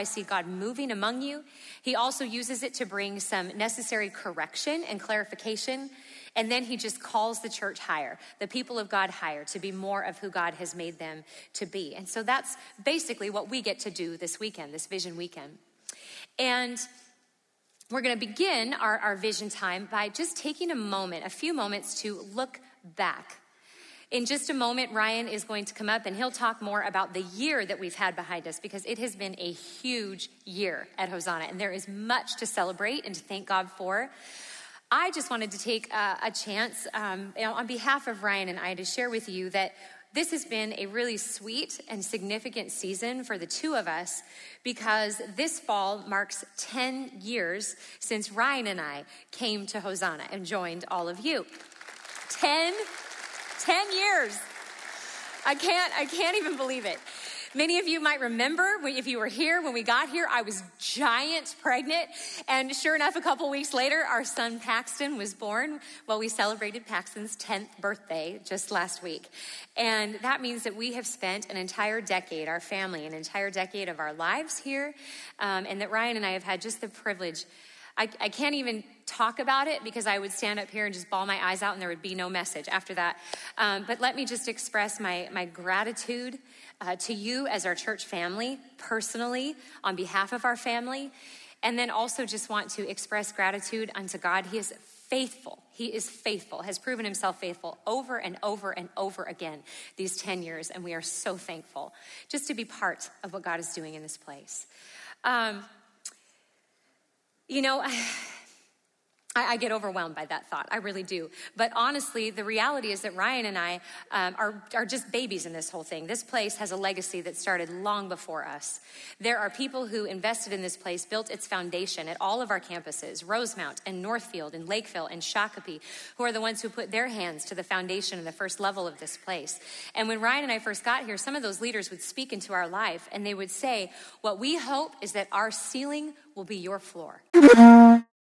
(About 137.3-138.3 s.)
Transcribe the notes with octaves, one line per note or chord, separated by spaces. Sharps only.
F4
D4
B4
A#3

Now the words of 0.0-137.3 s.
see God moving among you. He also uses it to bring some necessary correction and clarification. And then he just calls the church higher, the people of God higher, to be more of who God has made them to be. And so that's basically what we get to do this weekend, this vision weekend. And we're going to begin our, our vision time by just taking a moment, a few moments to look back. In just a moment, Ryan is going to come up and he'll talk more about the year that we've had behind us because it has been a huge year at Hosanna and there is much to celebrate and to thank God for. I just wanted to take a, a chance um, on behalf of Ryan and I to share with you that this has been a really sweet and significant season for the two of us because this fall marks 10 years since Ryan and I came to Hosanna and joined all of you. 10, 10 years. I can't, I can't even believe it. Many of you might remember if you were here when we got here, I was giant pregnant. And sure enough, a couple weeks later, our son Paxton was born. Well, we celebrated Paxton's 10th birthday just last week. And that means that we have spent an entire decade, our family, an entire decade of our lives here. Um, and that Ryan and I have had just the privilege I, I, can't even talk about it because I would stand up here and just bawl my eyes out and there would be no message after that. Um, but let me just express my, my gratitude uh, to you as our church family, personally, on behalf of our family. And then also just want to express gratitude unto God. He is faithful. He is faithful, has proven himself faithful over and over and over again these 10 years. And we are so thankful just to be part of what God is doing in this place. Um, you know, I, I, get overwhelmed by that thought. I really do. But honestly, the reality is that Ryan and I um, are, are just babies in this whole thing. This place has a legacy that started long before us. There are people who invested in this place, built its foundation at all of our campuses Rosemount and Northfield and Lakeville and Shakopee, who are the ones who put their hands to the foundation and the first level of this place. And when Ryan and I first got here, some of those leaders would speak into our life and they would say, What we hope is that our ceiling will be your floor